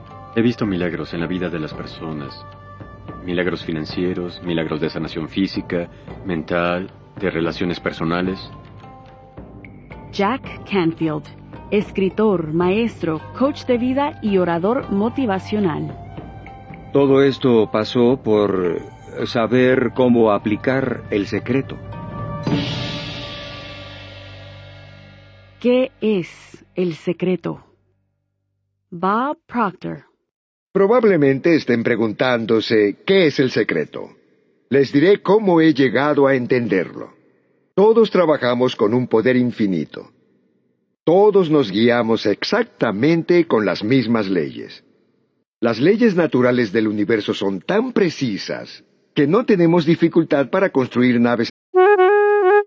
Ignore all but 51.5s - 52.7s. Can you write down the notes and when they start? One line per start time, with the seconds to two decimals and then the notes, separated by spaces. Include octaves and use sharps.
51.74 F#4
51.86 G#4
51.97 F#4
52.09 G#4
52.42 F#4
52.50 G#4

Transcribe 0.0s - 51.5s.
He visto milagros en la vida de las personas. Milagros financieros, milagros de sanación física, mental, de relaciones personales. Jack Canfield, escritor, maestro, coach de vida y orador motivacional. Todo esto pasó por saber cómo aplicar el secreto. ¿Qué es el secreto? Bob Proctor. Probablemente estén preguntándose qué es el secreto. Les diré cómo he llegado a entenderlo. Todos trabajamos con un poder infinito. Todos nos guiamos exactamente con las mismas leyes. Las leyes naturales del universo son tan precisas que no tenemos dificultad para construir naves